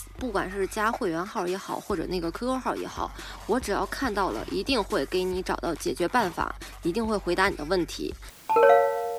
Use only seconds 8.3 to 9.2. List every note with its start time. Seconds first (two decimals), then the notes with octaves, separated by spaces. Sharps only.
8.50 A5
8.56 A#4
8.63 C#5
8.69 F5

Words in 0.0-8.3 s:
不管是加会员号也好，或者那个 QQ 号也好，我只要看到了，一定会给你找到解决办法，一定会回答你的问题。